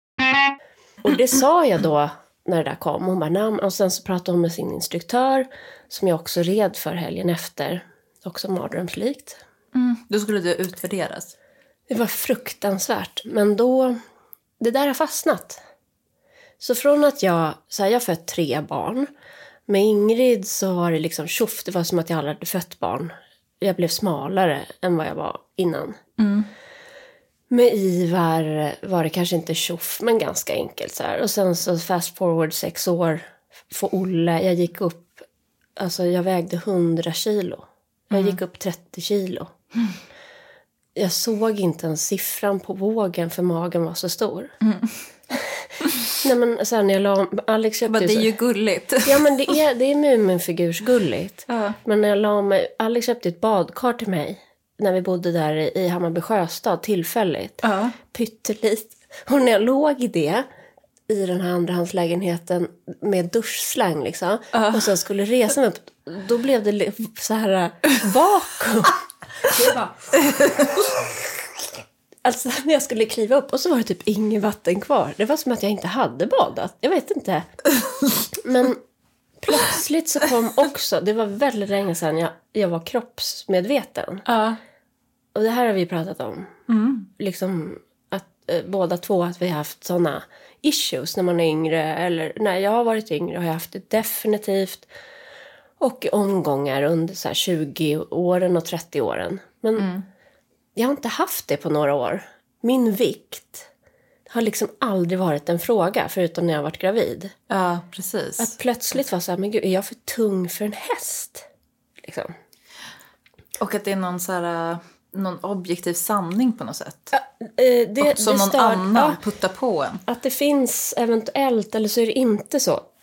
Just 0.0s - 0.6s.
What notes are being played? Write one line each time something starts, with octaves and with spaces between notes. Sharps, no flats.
C4
C#4